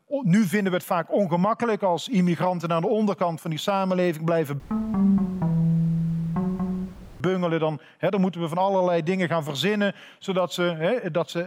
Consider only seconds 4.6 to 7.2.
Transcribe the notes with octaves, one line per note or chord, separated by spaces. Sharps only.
A3
G3
F#3
E3
F#3
F#3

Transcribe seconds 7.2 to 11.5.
bungelen. Dan, hè, dan moeten we van allerlei dingen gaan verzinnen, zodat ze, hè, dat ze